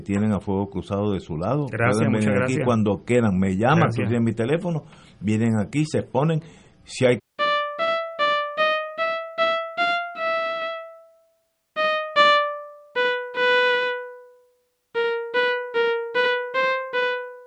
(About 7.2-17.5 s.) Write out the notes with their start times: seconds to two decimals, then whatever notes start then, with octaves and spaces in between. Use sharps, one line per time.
7.39 D5
7.79 E5
8.19 D5
8.58 D#5
8.99 E5
9.39 E5
9.78 F5
10.18 E5
11.77 D#5
12.17 D5
12.96 B4
13.36 B4
14.95 A#4
15.35 B4
15.75 A#4
16.15 B4
16.55 C5
16.94 B4